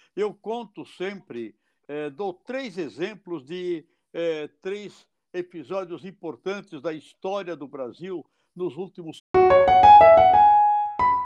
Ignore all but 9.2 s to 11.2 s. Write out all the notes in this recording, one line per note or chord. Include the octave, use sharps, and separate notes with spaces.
F#4
C#5
F#5
G#5
E5
F#5
G#5
B5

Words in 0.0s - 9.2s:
Eu conto sempre, é, dou três exemplos de é, três episódios importantes da história do Brasil nos últimos